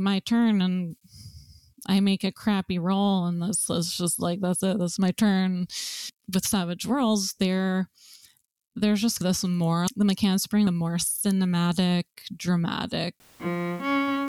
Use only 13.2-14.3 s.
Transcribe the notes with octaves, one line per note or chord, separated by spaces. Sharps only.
F3
C#4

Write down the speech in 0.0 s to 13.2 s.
my turn and I make a crappy roll and this is just like that's it, that's my turn. With Savage Worlds, there there's just this more the mechanics bring a more cinematic dramatic